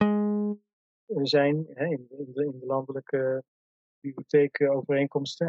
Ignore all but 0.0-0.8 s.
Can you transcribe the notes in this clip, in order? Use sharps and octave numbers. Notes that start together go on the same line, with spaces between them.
G#3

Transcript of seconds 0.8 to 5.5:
zijn hè, in, in, de, in, de, landelijke bibliotheekovereenkomsten.